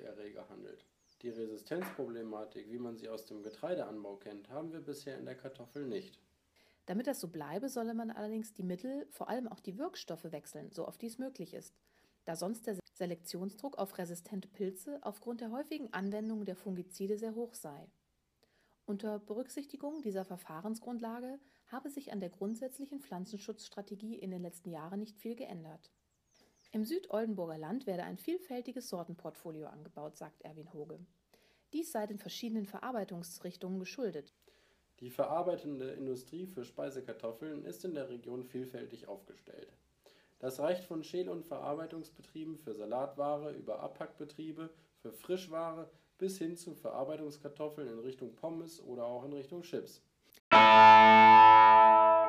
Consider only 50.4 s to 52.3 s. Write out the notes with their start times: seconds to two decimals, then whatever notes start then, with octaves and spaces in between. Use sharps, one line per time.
50.53 E4 A4